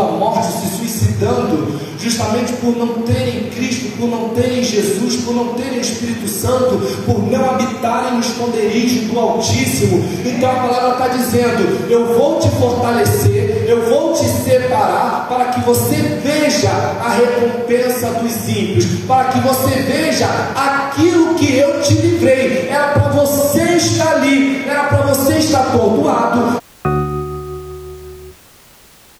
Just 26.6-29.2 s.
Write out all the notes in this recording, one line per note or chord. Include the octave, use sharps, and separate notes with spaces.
D2 F#4 D#6